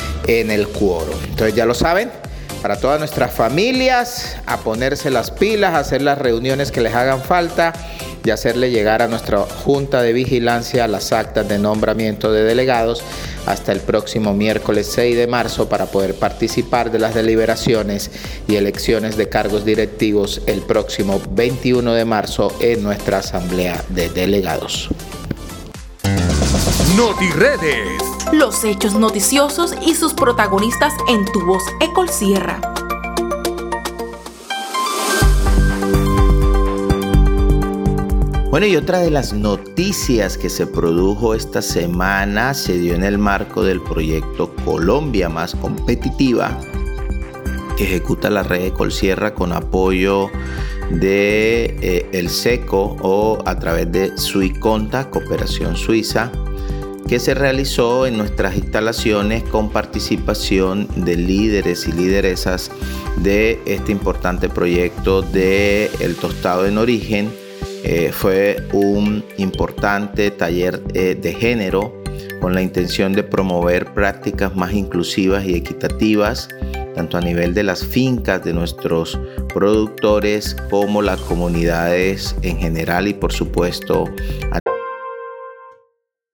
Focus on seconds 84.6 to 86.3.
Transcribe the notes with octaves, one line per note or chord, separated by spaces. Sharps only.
A#4 C5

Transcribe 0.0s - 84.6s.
en el quórum. Entonces ya lo saben, para todas nuestras familias, a ponerse las pilas, a hacer las reuniones que les hagan falta y hacerle llegar a nuestra Junta de Vigilancia las actas de nombramiento de delegados hasta el próximo miércoles 6 de marzo para poder participar de las deliberaciones y elecciones de cargos directivos el próximo 21 de marzo en nuestra Asamblea de Delegados. NotiRedes. Los hechos noticiosos y sus protagonistas en tu voz Ecol Sierra. Bueno, y otra de las noticias que se produjo esta semana se dio en el marco del proyecto Colombia Más Competitiva, que ejecuta la red de Colsierra con apoyo de eh, el SECO o a través de Suiconta, Cooperación Suiza, que se realizó en nuestras instalaciones con participación de líderes y lideresas de este importante proyecto de El Tostado en Origen eh, fue un importante taller eh, de género con la intención de promover prácticas más inclusivas y equitativas, tanto a nivel de las fincas de nuestros productores como las comunidades en general y por supuesto a